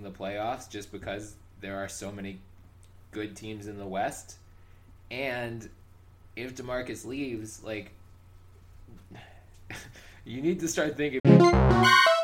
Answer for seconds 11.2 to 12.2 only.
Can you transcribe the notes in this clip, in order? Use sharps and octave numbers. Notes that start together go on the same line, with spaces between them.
C#3 F3 G#3
F4 C7
C2
A#2 F#4
C6 C#6 F#6 G6 A#6 C#7
E5